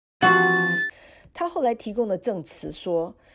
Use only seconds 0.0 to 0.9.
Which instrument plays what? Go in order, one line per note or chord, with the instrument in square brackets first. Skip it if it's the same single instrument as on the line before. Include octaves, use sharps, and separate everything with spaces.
[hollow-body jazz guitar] F2 E3 F3 [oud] F#4 [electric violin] A6